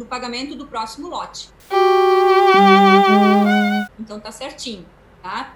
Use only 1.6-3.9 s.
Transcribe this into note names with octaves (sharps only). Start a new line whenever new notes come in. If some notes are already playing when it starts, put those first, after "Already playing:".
F#4 G4
G3
G#3
F#5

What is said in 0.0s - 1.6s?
pagamento do próximo lote.